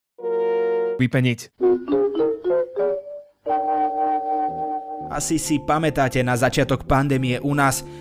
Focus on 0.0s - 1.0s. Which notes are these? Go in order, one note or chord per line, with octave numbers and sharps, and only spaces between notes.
F#3 A#3 F4 A#4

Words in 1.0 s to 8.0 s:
vypeniť. Asi si pamätáte na začiatok pandémie u nás,